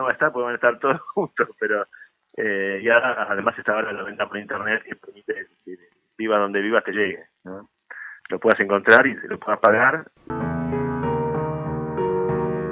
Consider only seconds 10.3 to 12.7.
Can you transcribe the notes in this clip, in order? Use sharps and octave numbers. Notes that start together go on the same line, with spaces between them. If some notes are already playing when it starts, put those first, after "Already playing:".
Already playing: E2 C#3 E3 A4
E2
C#3 G#4
D#2 A#4
D#3
D#2
F#3 A#4
D#2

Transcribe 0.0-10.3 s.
va a estar porque van a estar todos juntos, pero eh, ya además está ahora la venta por internet que permite que viva donde vivas te llegue. ¿no? lo puedas encontrar y se lo puedas pagar.